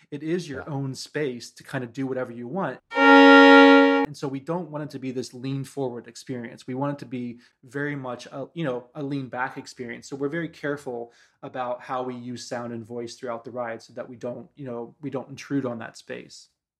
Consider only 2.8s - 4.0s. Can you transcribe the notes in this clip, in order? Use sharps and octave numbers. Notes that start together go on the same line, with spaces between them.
C#4 A#4